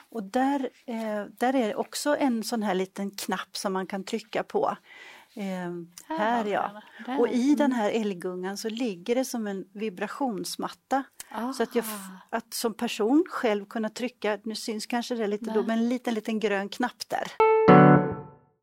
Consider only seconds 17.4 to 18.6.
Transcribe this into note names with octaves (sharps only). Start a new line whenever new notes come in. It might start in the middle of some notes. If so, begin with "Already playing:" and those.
Already playing: A4
D3 F#3 B3